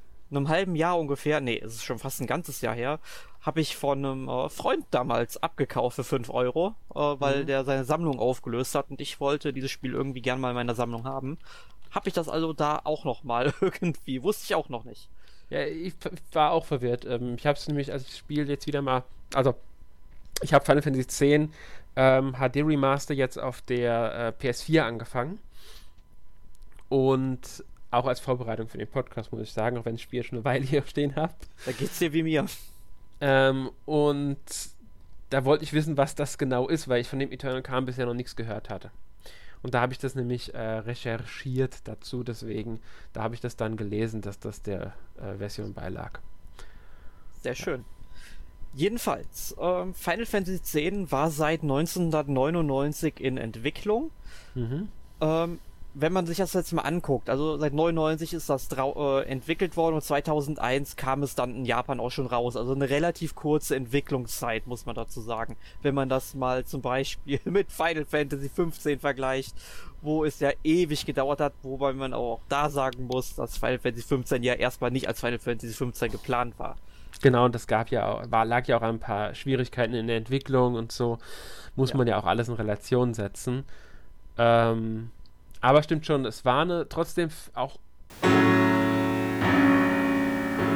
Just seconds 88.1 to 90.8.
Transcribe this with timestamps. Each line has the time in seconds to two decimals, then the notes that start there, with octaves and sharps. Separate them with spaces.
88.22 A2 F#3 C#4 F#4 C#5
89.41 A1 G2 F#3 C#4
90.59 A2 F#3 C#4